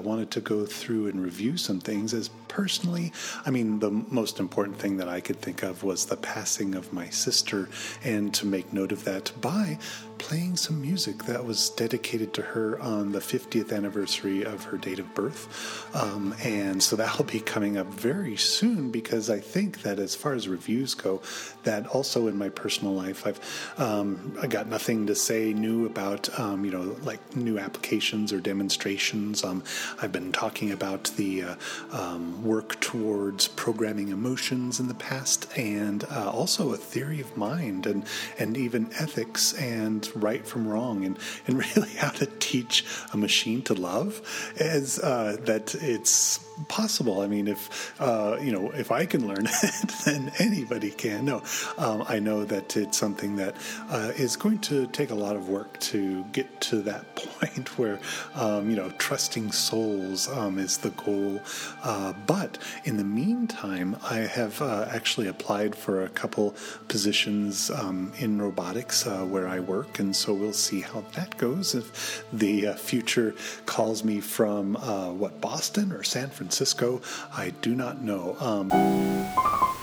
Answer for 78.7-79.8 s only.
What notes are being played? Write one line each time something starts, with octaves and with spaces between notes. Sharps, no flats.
C#3 E3 G3 F#5
C6
D6
C#6
C6